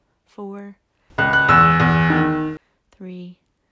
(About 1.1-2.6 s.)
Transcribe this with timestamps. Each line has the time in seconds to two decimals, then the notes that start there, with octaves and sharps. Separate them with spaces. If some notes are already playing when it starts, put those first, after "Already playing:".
1.18 C#2 F#6
1.33 F#6
1.49 E2 E6
1.80 E2
2.10 D#3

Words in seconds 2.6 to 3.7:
three,